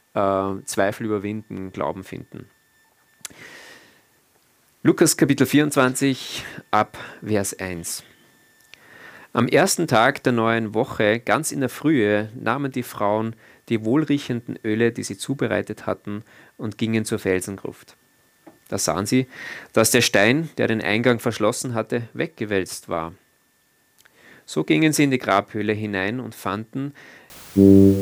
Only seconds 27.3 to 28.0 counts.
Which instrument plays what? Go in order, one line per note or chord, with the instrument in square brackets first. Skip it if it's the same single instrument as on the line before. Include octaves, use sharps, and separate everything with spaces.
[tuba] G2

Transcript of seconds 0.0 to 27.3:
äh, Zweifel überwinden, Glauben finden. Lukas Kapitel 24 ab Vers 1. Am ersten Tag der neuen Woche, ganz in der Frühe, nahmen die Frauen die wohlriechenden Öle, die sie zubereitet hatten, und gingen zur Felsengruft. Da sahen sie, dass der Stein, der den Eingang verschlossen hatte, weggewälzt war. So gingen sie in die Grabhöhle hinein und fanden,